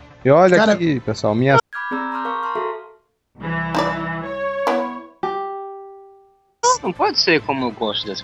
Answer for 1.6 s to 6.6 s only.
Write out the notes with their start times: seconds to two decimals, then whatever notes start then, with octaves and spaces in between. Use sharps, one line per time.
1.73 B5 D6 F6 G6 G#6
1.91 C4 G#4 D5 A#5 E6
2.11 A5 A#5 C6 D6 F6 G6
2.25 A#4 F5 C#6 F6
2.43 A5 A#5 C6 F6
2.55 F#4 G#4 A4 E5 F5
3.38 C2 E3
3.75 D#4 E4 D5
4.23 C#5
4.67 B3 E4
5.23 G4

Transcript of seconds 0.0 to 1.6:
E olha Cara- aqui, pessoal, minhas...